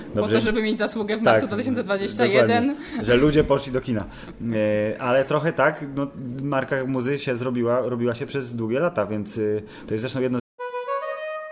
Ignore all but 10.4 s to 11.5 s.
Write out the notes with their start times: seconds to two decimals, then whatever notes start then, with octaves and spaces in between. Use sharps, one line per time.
10.59 B4
10.73 B4
10.87 C#5
11.02 D#5
11.16 D#5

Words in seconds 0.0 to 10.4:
Dobrze? Po to, żeby mieć zasługę w marcu tak, 2021. Że ludzie poszli do kina. E, ale trochę tak, no, marka muzy się zrobiła, robiła się przez długie lata, więc y, to jest zresztą jedno